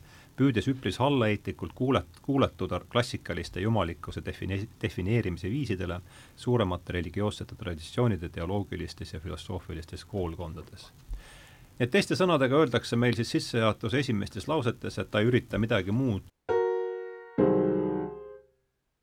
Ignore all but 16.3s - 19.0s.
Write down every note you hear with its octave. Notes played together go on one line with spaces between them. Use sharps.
F#4 A#4
C2 C3 D#3 F#3 G#4 C5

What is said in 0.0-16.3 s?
püüdes üpris allaheitlikult kuulet-, kuuletuda klassikaliste jumalikkuse defini-, defineerimise viisidele suuremate religioossete traditsioonide teoloogilistes ja filosoofilistes koolkondades. et teiste sõnadega öeldakse meil siis sissejuhatuse esimestes lausetes, et ta ei ürita midagi muud,